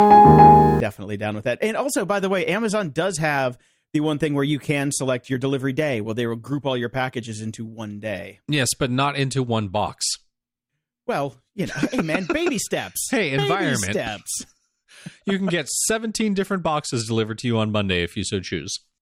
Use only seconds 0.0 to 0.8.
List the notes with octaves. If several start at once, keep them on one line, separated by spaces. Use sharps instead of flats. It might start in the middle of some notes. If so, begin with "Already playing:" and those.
Already playing: G#3 G#5
G#5
D#2
G#5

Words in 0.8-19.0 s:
definitely down with that. And also, by the way, Amazon does have the one thing where you can select your delivery day. Well, they will group all your packages into one day. Yes, but not into one box. Well, you know, hey man, baby steps. Hey, Baby environment. steps. You can get 17 different boxes delivered to you on Monday if you so choose.